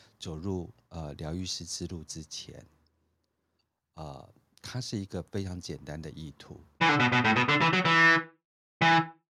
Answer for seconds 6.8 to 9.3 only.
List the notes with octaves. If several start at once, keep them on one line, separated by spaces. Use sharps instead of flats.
E3
D3
B2
B2
A2
B2
D3
E3
F#3
E3
E3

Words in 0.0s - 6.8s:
走入呃疗愈师之路之前，呃，它是一个非常简单的意图，